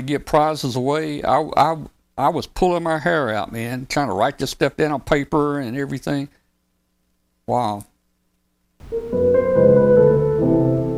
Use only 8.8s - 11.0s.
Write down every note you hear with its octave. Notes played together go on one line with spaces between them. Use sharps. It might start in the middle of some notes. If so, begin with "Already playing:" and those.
A#4
F#2 B4
C5
C#3 F3 G#3 B4
B4
D2 A4
C3 E3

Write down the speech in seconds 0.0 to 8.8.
get prizes away. I I I was pulling my hair out, man, trying to write this stuff down on paper and everything. Wow.